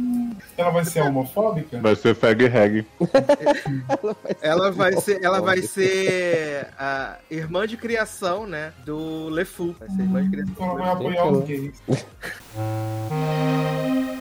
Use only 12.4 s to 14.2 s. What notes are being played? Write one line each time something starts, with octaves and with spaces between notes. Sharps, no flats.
A2
D#3 C4 D#5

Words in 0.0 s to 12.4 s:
Ela vai ser homofóbica? vai ser Fag Reg. Ela vai ser, ela vai ser a irmã de criação, né, do LeFou. Vai ser irmã de criação. Então ela vai apoiar os gays.